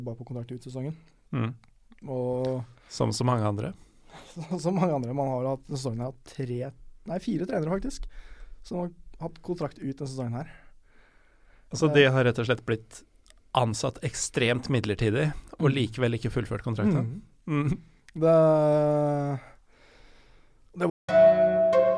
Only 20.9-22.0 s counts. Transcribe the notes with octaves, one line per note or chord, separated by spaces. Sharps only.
D#2 F#3 E5
C5 C#5